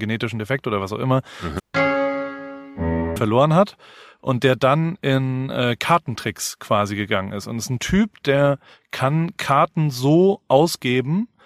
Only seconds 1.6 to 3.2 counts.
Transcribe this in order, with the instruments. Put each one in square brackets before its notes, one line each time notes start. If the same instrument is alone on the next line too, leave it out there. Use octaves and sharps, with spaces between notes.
[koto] C#4 G#4 C#5
[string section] E2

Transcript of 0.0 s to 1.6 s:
genetischen Defekt oder was auch immer mhm.